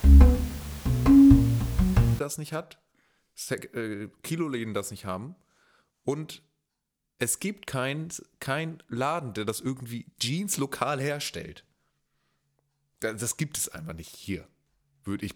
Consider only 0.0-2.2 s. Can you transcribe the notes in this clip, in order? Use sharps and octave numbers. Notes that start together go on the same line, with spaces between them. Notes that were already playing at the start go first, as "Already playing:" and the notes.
C#2
B3
D2
B1
C#4
A#2
A#1
F#3
A#2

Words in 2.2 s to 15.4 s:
das nicht hat, äh, Kiloläden das nicht haben und es gibt kein, kein Laden, der das irgendwie Jeans lokal herstellt. Das, das gibt es einfach nicht hier, würde ich